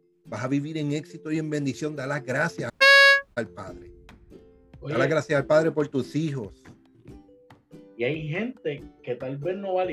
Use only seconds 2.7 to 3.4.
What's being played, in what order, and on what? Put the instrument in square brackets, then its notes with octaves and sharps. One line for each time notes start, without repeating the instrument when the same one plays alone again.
[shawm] C#5